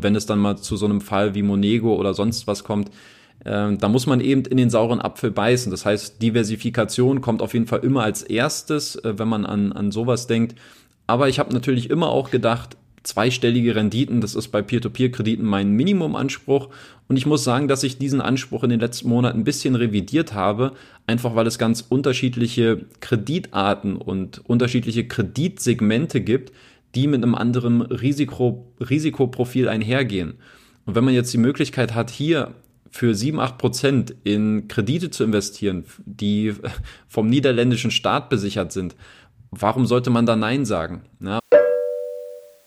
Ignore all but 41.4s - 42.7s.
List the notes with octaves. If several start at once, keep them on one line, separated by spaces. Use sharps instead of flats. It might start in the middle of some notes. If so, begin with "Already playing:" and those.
B4 D5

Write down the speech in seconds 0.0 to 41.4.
wenn es dann mal zu so einem Fall wie Monego oder sonst was kommt, äh, da muss man eben in den sauren Apfel beißen. Das heißt, Diversifikation kommt auf jeden Fall immer als erstes, äh, wenn man an, an sowas denkt. Aber ich habe natürlich immer auch gedacht, zweistellige Renditen, das ist bei Peer-to-Peer-Krediten mein Minimumanspruch. Und ich muss sagen, dass ich diesen Anspruch in den letzten Monaten ein bisschen revidiert habe, einfach weil es ganz unterschiedliche Kreditarten und unterschiedliche Kreditsegmente gibt, die mit einem anderen Risiko, Risikoprofil einhergehen. Und wenn man jetzt die Möglichkeit hat, hier für 7, 8 Prozent in Kredite zu investieren, die vom niederländischen Staat besichert sind, warum sollte man da Nein sagen? Ja,